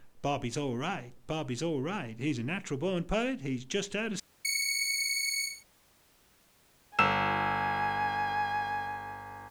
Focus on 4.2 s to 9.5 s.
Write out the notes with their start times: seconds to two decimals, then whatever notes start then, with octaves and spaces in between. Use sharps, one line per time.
4.45 C#7
6.99 G1 G#5 E6 E7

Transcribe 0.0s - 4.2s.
Bobby's all right, Bobby's all right, he's a natural born poet, he's just out of